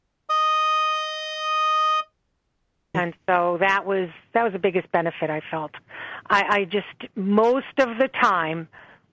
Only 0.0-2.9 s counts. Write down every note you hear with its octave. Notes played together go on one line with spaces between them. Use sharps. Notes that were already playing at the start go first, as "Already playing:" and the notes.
D#5 D#6